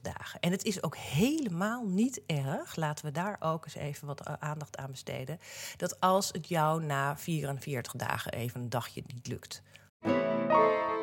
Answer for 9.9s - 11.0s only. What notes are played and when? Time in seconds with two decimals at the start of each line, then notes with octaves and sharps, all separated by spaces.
10.05 C3 E3 A3 B3 E4 C#5
10.50 E4 A4 C5 D#5 A#5 C#6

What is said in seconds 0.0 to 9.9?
dagen. En het is ook helemaal niet erg, laten we daar ook eens even wat aandacht aan besteden, dat als het jou na 44 dagen even een dagje niet lukt,